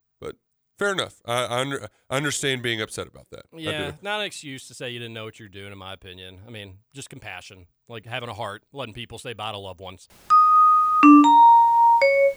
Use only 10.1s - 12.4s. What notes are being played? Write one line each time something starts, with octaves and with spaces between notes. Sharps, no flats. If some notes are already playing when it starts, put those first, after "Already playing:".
D#6
D4
A#5
C#5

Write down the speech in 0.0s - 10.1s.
But fair enough. I, I, under, I understand being upset about that. I Yeah, not an excuse to say you didn't know what you're doing, in my opinion. I mean, just compassion, like having a heart, letting people say bye to loved ones.